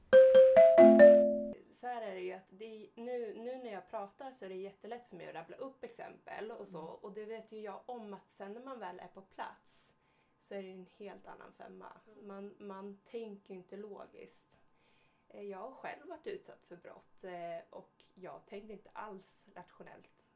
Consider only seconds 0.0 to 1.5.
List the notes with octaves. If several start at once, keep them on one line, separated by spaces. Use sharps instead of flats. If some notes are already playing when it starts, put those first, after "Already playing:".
C5
C5
E5
A3 C4 F4 E5
D5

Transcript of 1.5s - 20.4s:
så här är det ju att det nu, nu när jag pratar så är det jättelätt för mig att rabbla upp exempel och så. Mm. Och det vet ju jag om att sen när man väl är på plats så är det en helt annan femma. Mm. Man, man tänker inte logiskt. Eh, jag har själv varit utsatt för brott eh, och jag tänkte inte alls rationellt